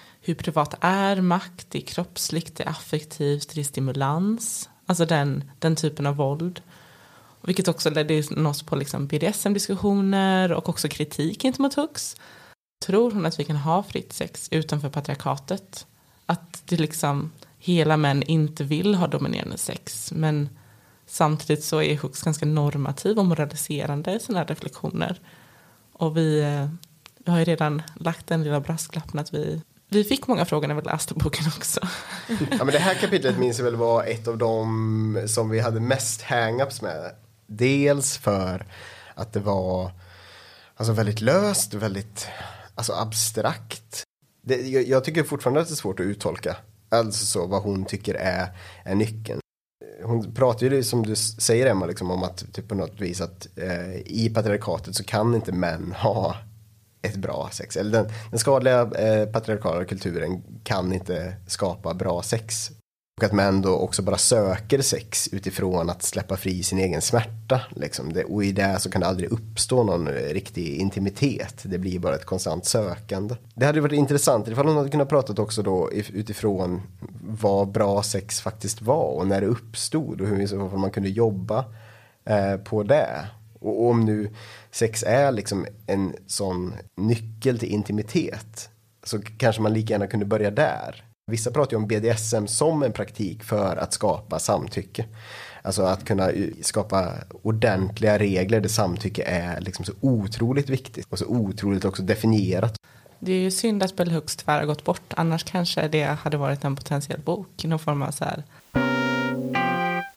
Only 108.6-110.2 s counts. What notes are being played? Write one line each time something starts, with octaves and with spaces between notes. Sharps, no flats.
C3 B3 C#4 A#4
F3 G4 G5